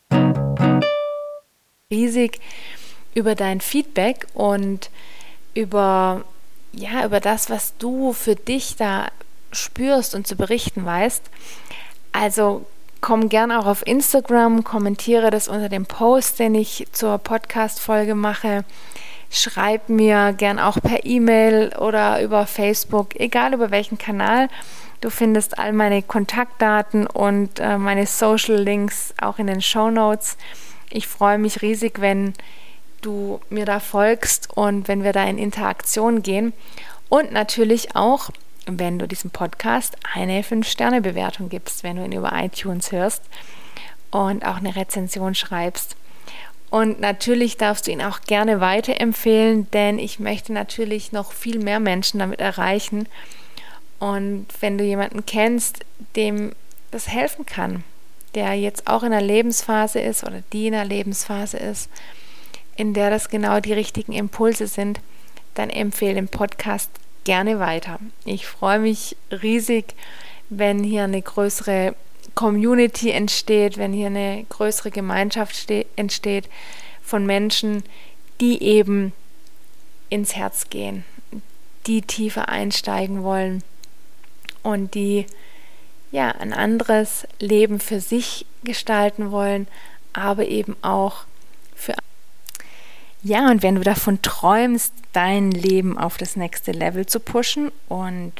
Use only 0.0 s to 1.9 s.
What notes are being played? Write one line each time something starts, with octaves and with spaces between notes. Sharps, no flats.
C#3 F#3 B3 D#4
C#2
C#3 F#3 B3 D#4
D5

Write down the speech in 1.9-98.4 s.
riesig über dein Feedback und über, ja, über das, was du für dich da spürst und zu berichten weißt. Also komm gern auch auf Instagram, kommentiere das unter dem Post, den ich zur Podcast-Folge mache. Schreib mir gern auch per E-Mail oder über Facebook, egal über welchen Kanal. Du findest all meine Kontaktdaten und äh, meine Social Links auch in den Show Notes. Ich freue mich riesig, wenn du mir da folgst und wenn wir da in Interaktion gehen. Und natürlich auch, wenn du diesem Podcast eine 5-Sterne-Bewertung gibst, wenn du ihn über iTunes hörst und auch eine Rezension schreibst. Und natürlich darfst du ihn auch gerne weiterempfehlen, denn ich möchte natürlich noch viel mehr Menschen damit erreichen. Und wenn du jemanden kennst, dem das helfen kann, der jetzt auch in einer Lebensphase ist oder die in einer Lebensphase ist, in der das genau die richtigen Impulse sind, dann empfehle den Podcast gerne weiter. Ich freue mich riesig, wenn hier eine größere Community entsteht, wenn hier eine größere Gemeinschaft entsteht von Menschen, die eben ins Herz gehen, die tiefer einsteigen wollen und die ja ein anderes Leben für sich gestalten wollen, aber eben auch für ja, und wenn du davon träumst, dein Leben auf das nächste Level zu pushen und